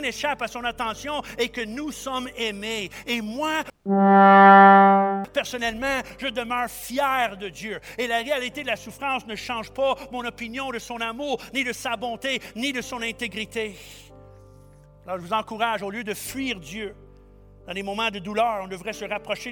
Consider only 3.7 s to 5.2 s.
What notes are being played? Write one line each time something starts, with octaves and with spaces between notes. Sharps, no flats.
G3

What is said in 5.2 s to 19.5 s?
personnellement, je demeure fier de Dieu. Et la réalité de la souffrance ne change pas mon opinion de son amour, ni de sa bonté, ni de son intégrité. Alors, je vous encourage, au lieu de fuir Dieu, dans les moments de douleur, on devrait se rapprocher